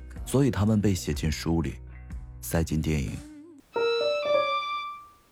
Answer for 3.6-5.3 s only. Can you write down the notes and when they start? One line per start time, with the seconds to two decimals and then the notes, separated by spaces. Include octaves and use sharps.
3.76 A#4 E6
4.01 D5
4.25 D5 D6
4.34 C#5